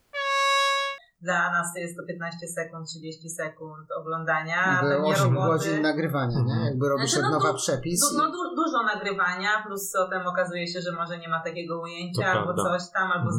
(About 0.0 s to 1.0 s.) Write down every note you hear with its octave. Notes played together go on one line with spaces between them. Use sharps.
C#5